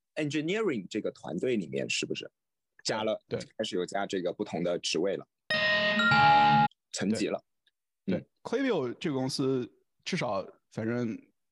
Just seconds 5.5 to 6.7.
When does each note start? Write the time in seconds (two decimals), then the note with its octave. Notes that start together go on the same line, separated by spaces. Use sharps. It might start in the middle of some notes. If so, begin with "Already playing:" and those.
5.51 A3 D#5 A#6
5.99 F6
6.11 D3 A3 G#5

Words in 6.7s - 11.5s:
层级了。对 c l a v i o 这个公司 至少反正